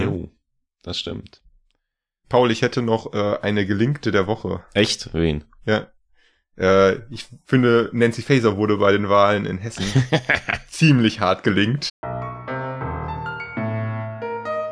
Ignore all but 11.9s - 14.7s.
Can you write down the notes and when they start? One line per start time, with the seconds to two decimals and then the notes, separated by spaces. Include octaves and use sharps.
12.03 B1
12.22 C#6
12.48 C3
12.81 D#1
13.08 A5
13.26 F6
13.40 C#7
13.57 A2
14.22 A#4
14.45 D#5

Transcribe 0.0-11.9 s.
Jo, das stimmt. Paul, ich hätte noch äh, eine gelinkte der Woche. Echt? Wen? Ja. Äh, ich finde, Nancy Faeser wurde bei den Wahlen in Hessen ziemlich hart gelinkt.